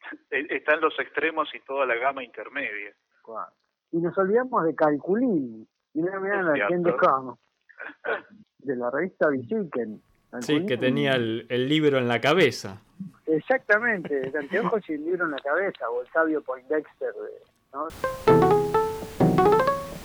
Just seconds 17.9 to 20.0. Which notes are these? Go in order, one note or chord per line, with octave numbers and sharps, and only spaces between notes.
C5
E2 C3 E3 A4
F#4
G#4
A4
E2 C3 D#3 F#3
F#4
G#4
A4
C5
C#5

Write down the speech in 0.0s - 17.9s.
e, están los extremos y toda la gama intermedia. Y nos olvidamos de Calculín. Mira, mira la gente de de la revista Villiquen. Sí, que tenía el, libro en la cabeza. Exactamente, el anteojos y el libro en la cabeza, o el sabio Poindexter de, ¿no?